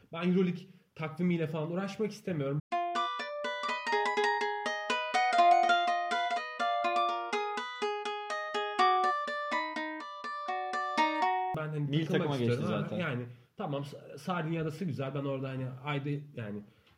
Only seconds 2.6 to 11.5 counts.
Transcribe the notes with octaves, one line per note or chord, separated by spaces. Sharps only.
F4
B4 D6
D5
B4
D6
D#5 B5
A#5
G#4
B5
G#4
A#5
G#4
D#5
B4
D#5 F#5
F5
F4
F#5
D#5
F5
F4 D#5
B4 F5
F5
B4 D#5
D5 F5
F4
D6
A#4
G#4 D#6
B4
G#4
G#4
D#5
G#4
F#4 D6
D5
D5
D#4 B5
D#4
D5
D5
F#4
D5
D#4 A#5
F#4